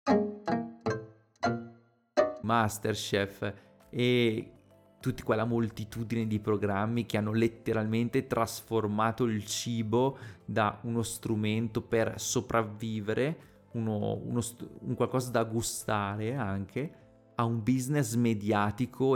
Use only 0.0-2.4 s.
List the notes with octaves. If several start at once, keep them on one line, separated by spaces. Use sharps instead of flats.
G#3 A#3 C4 C#4 D#6
E3 A#3
A2 C5
A#2 B4 F5 B5
D4 F#4 B4 D5 D#5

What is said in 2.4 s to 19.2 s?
Masterchef e tutta quella moltitudine di programmi che hanno letteralmente trasformato il cibo da uno strumento per sopravvivere, uno, uno, un qualcosa da gustare anche, a un business mediatico